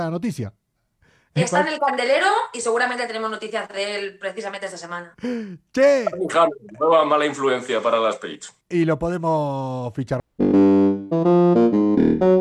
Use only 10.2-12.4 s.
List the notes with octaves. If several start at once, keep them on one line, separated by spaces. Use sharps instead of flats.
G1
G2
E3
F3
A#2
G#2
D#1
F#3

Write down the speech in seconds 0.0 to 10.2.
la noticia. Está en el candelero y seguramente tenemos noticias de él precisamente esta semana. Che, Nueva mala influencia para las Page. y lo podemos fichar.